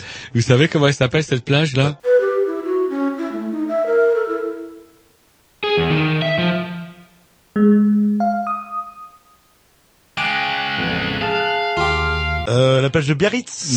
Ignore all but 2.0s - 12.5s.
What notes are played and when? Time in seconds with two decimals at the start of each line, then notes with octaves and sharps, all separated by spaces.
2.05 B4
2.21 G4
2.46 E4
2.64 F#4
2.90 C#4
3.18 E4
3.32 A3
3.51 D#4
3.68 E5
3.86 A#4
4.15 A4
4.28 E4
5.64 G#4
5.77 E2
5.90 D#3
6.22 E5
6.38 F3
7.56 G#3
8.20 F5
8.47 D#6
10.18 C#3 G#3 G5 G#5 D6 F#6
10.77 A1 F2 B3
11.21 G#4 F5 A5 F6
11.77 D#2 F4 G4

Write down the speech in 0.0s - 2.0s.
Vous savez comment elle s'appelle cette plage là?